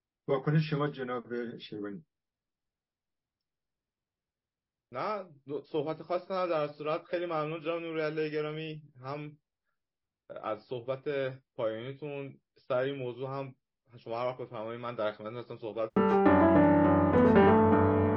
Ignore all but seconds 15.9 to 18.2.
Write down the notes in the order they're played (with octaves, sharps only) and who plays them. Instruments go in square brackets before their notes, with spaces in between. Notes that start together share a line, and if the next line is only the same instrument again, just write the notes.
[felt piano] G3 [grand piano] A4
[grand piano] G4
[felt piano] F#2 [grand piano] D4
[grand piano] E4
[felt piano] E3 [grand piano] D4
[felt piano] F#2
[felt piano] A1 [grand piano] B3
[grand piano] A3
G3
[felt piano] G2 [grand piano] A3
[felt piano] G2